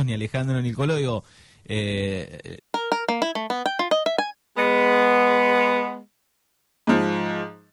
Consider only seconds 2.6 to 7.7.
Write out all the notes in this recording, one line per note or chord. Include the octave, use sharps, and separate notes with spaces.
A#4
A#4
A#3
E4
A3
B3
G5
F4
D#5
E5
G#5
G#3 B3
G#2 F3